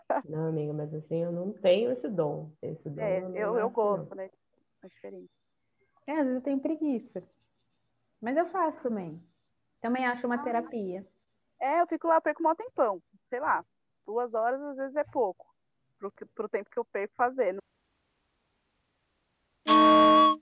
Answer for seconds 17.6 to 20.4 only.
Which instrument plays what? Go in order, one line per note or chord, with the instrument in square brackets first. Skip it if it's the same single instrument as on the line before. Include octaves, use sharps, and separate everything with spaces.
[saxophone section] A3 D#4 [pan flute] C#6